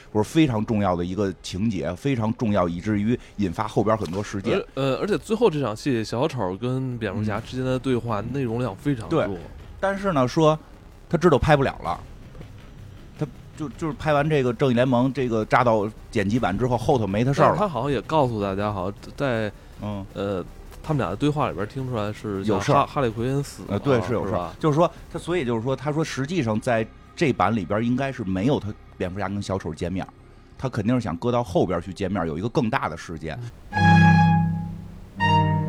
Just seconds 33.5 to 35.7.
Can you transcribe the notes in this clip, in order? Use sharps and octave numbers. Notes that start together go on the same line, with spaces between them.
G2 E3 G#5
G2 D#3 A#5